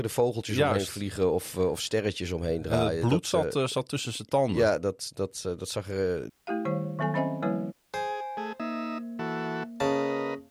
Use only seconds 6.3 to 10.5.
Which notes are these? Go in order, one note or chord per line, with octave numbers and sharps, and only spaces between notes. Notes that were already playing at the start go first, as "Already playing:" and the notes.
A3 E4 G4 F5
D#3 G3 C5 C#5
D#3 F#3 B3 A4 G#5
C4 C#4 C5 D#5 E5 G#5
F3 G3 A#3 E4 B4 C#5
G#4 C5 G#5
A3 G#4
A#3 D#4 E5
E3 F#4 A4
C#3 A#4 B4 D#5 A5